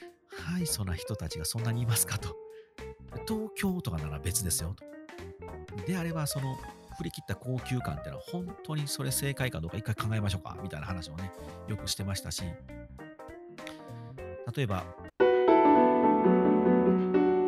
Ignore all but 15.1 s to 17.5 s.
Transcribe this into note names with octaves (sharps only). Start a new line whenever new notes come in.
F#4 B4
E4 A4
D4
B3 E4
A3 D4
F#3 B3
A3 D4
F#3 B3
F#3
D4 F#4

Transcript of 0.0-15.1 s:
ハイソな人たちがそんなにいますかと。東京とかなら別ですよと。であれば、その、振り切った高級感ってのは本当にそれ正解かどうか一回考えましょうかみたいな話をね、よくしてましたし、例えば